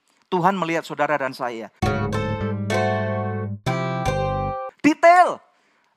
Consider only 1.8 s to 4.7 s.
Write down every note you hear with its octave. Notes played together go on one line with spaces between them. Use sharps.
D1 G#2 C#3 F#4
A4 C5
G#2 G3
A3 F#4 C5
C3 F3 E4 G4
G1 G4 C5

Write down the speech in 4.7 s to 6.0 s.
Detail.